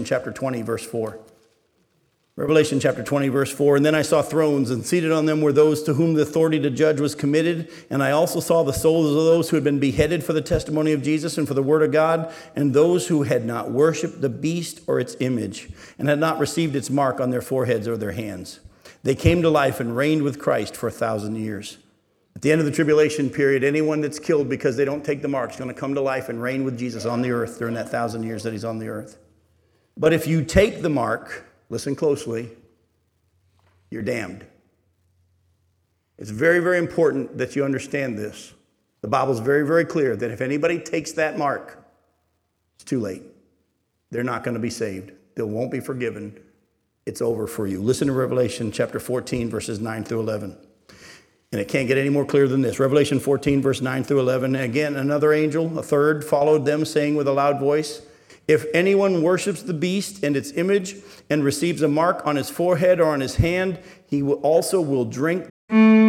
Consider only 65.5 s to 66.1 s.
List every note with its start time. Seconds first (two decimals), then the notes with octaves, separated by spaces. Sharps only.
65.72 A3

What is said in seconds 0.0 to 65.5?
chapter 20, verse 4. Revelation chapter 20, verse 4. And then I saw thrones, and seated on them were those to whom the authority to judge was committed. And I also saw the souls of those who had been beheaded for the testimony of Jesus and for the word of God, and those who had not worshiped the beast or its image, and had not received its mark on their foreheads or their hands. They came to life and reigned with Christ for a thousand years. At the end of the tribulation period, anyone that's killed because they don't take the mark is going to come to life and reign with Jesus on the earth during that thousand years that he's on the earth. But if you take the mark, listen closely, you're damned. It's very, very important that you understand this. The Bible's very, very clear that if anybody takes that mark, it's too late. They're not going to be saved. They won't be forgiven. It's over for you. Listen to Revelation chapter 14, verses 9 through 11. And it can't get any more clear than this. Revelation 14, verse 9 through 11. And again, another angel, a third, followed them, saying with a loud voice, if anyone worships the beast and its image and receives a mark on his forehead or on his hand, he also will drink